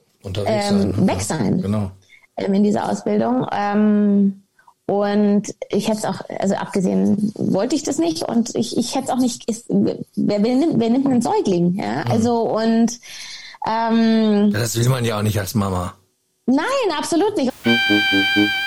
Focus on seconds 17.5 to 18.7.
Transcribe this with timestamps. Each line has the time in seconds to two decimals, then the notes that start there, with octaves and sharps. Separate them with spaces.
17.66 A#2 G5
17.89 G#2
18.12 G2
18.36 G#2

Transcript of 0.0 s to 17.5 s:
ähm, sein. weg sein. Genau. Ähm, in dieser Ausbildung. Ähm, und ich hätte es auch, also abgesehen wollte ich das nicht und ich, ich hätte es auch nicht, ist, wer, wer, nimmt, wer nimmt einen Säugling? Ja? Mhm. Also und ähm, das will man ja auch nicht als Mama. Nein, absolut nicht.